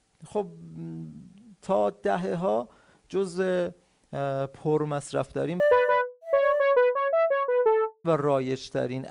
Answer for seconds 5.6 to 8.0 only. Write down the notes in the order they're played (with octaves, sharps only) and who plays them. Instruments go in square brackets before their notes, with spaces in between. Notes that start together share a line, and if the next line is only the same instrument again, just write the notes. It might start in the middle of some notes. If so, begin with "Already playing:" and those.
Already playing: [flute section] D5
[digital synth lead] B4
B4
[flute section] E5
[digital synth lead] C#5
[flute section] D5
[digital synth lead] C#5
B4
C#5
E5
C#5
B4
A4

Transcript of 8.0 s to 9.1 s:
و رایجترین